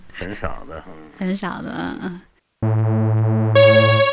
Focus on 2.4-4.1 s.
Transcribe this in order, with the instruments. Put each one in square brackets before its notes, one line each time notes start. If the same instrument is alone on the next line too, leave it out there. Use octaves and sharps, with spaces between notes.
[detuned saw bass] A2
[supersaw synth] C#5